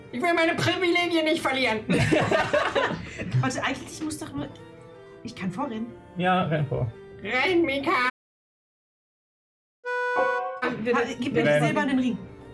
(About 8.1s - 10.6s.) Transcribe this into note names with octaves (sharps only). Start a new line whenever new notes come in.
B4
C5 F#5 C#6